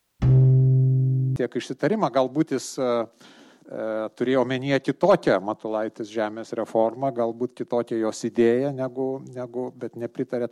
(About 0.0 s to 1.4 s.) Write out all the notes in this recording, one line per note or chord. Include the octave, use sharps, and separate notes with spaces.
C3 D#3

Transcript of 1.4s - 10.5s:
tiek išsitarimą. Galbūt jis e, e, turėjo omenyje kitokią Matulaitis žemės reformą, galbūt kitokią jos idėją, negu, negu, bet nepritarė